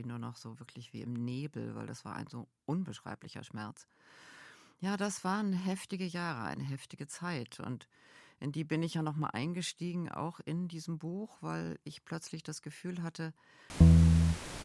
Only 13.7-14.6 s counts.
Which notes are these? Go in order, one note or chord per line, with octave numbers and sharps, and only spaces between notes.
E2